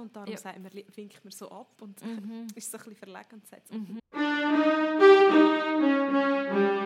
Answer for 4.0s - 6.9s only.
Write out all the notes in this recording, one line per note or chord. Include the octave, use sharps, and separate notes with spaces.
D4
D#4
G4
D#4
C#4
C#4
G3